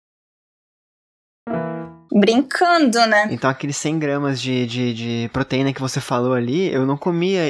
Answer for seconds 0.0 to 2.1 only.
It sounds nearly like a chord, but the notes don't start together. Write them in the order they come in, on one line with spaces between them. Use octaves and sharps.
A#3 E4 E3